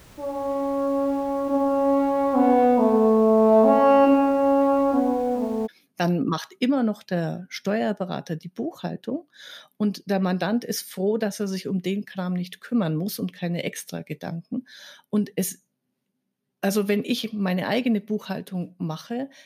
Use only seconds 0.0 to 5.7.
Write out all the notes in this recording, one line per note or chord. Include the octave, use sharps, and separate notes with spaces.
C#4
C#4
B3
A3
C#4
C#4
B3
A3